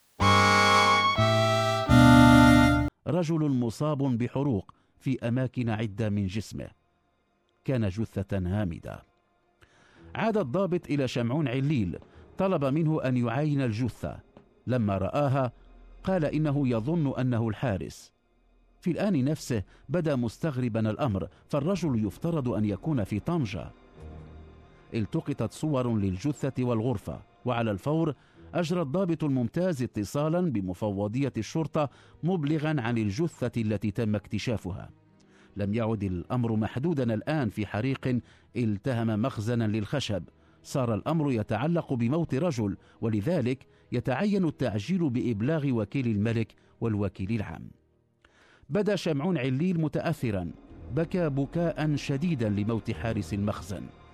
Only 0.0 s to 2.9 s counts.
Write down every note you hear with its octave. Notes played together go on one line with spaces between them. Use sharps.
G2 G#3 A#3 C4 C#6
A2 G4 E5
D1 B2 G#3 B3 D4 D#5 F5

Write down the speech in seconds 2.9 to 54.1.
رجل مصاب بحروق في أماكن عدة من جسمه. كان جثة هامدة. عاد الضابط إلى شمعون عليل طلب منه أن يعاين الجثة. لما رآها قال إنه يظن أنه الحارس. في الآن نفسه بدا مستغربا الأمر فالرجل يفترض أن يكون في طنجة. التقطت صور للجثة والغرفة وعلى الفور أجرى الضابط الممتاز اتصالا بمفوضية الشرطة مبلغا عن الجثة التي تم اكتشافها. لم يعد الأمر محدودا الآن في حريق التهم مخزنا للخشب. صار الأمر يتعلق بموت رجل ولذلك يتعين التعجيل بإبلاغ وكيل الملك والوكيل العام. بدا شمعون عليل متأثرا بكى بكاء شديدا لموت حارس المخزن.